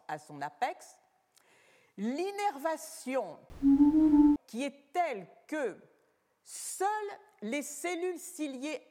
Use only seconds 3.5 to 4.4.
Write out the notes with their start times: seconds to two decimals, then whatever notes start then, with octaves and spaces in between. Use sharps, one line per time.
3.63 C#4
3.77 D4
3.92 D#4
4.10 D4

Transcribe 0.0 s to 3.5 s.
à son apex. L'innervation